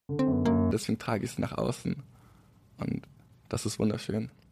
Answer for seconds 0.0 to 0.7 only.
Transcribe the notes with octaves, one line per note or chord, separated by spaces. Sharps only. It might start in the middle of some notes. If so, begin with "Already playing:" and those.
D3
C4
F#2
B3
F#2 A#3